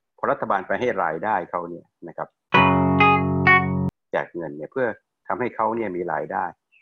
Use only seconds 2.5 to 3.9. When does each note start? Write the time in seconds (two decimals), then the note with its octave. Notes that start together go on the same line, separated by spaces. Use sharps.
2.54 F#2 C#3 F#3 B4
3.00 G#4
3.47 F#4